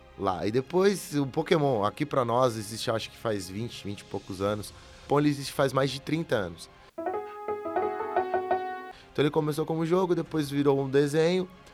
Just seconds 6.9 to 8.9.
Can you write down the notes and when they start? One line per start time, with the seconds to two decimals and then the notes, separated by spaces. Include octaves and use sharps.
6.98 E4
7.06 F#4
7.14 G#4
7.48 G#4
7.65 E4
7.76 F#4
7.82 G#4
7.99 A4
8.16 F#4
8.34 F#4
8.51 F#4